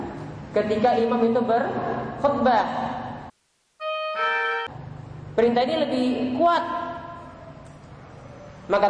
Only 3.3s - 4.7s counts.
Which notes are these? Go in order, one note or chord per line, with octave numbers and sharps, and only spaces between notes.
D#5
A4 A#4 G5